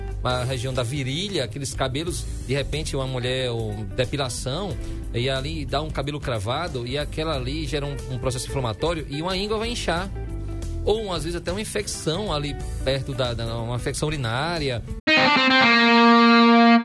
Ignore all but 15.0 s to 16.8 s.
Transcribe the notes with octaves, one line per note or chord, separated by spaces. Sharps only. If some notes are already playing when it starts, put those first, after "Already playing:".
D#4
C4
D4
C4
C4
A#3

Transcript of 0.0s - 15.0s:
a região da virilha, aqueles cabelos, de repente uma mulher ou depilação, e ali dá um cabelo cravado, e aquela ali gera um, um processo inflamatório e uma íngua vai inchar. Ou às vezes até uma infecção ali perto da, da uma infecção urinária,